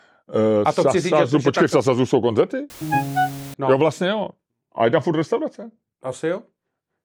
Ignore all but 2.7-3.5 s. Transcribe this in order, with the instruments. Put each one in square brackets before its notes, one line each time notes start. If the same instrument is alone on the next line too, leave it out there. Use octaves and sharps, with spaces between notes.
[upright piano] D#3
[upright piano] C#3 [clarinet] G#5
[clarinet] F#5